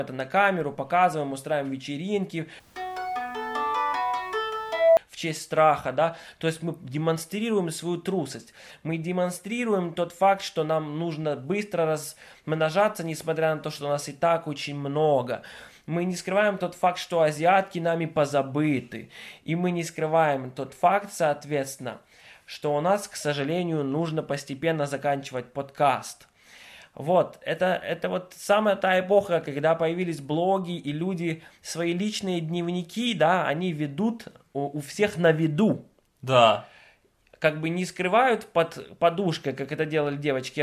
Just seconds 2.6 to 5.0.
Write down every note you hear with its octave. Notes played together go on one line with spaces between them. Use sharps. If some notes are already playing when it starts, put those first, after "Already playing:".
F#4
F#5
B3
A4
D4
B4
F#4
F#4
A4
A4
E4